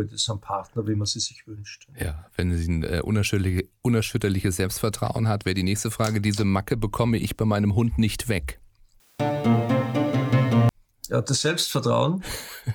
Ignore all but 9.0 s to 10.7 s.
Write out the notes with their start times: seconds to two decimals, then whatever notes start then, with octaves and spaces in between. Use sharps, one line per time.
9.19 D3 D4
9.44 A#2 A#3
9.69 C3 C4
9.95 D3 D4
10.13 C3 C4
10.32 C3 C4
10.51 A#2 A#3